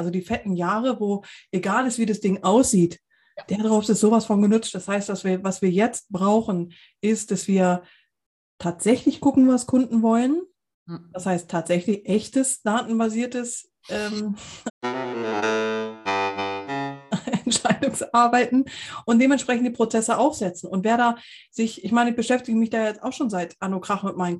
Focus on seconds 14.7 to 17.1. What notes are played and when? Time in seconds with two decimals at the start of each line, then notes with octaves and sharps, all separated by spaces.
14.83 B2
14.93 C3
15.04 B2
15.13 A#2
15.23 A2
15.32 G#2
15.42 A2
16.06 G2
16.37 G2
16.68 C#3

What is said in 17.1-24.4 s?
Entscheidungsarbeiten und dementsprechend die Prozesse aufsetzen. Und wer da sich, ich meine, ich beschäftige mich da jetzt auch schon seit Anno Krach mit meinen